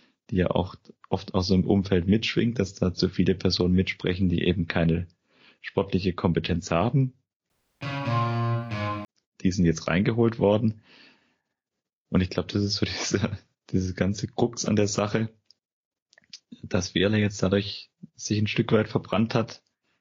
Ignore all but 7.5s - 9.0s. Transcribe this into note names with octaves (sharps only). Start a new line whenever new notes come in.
C#3
A#2
G#2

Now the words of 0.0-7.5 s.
die ja auch oft aus so einem Umfeld mitschwingt, dass da zu viele Personen mitsprechen, die eben keine sportliche Kompetenz haben.